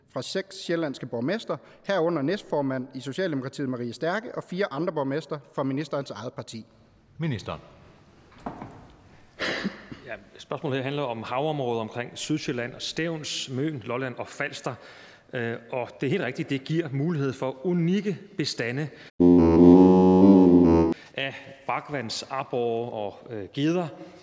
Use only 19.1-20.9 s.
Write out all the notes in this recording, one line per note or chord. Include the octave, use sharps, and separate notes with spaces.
F2
E2
F2
F#2
G2
F#2
F2
E2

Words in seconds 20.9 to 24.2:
af brakvandsarbor og øh, geder.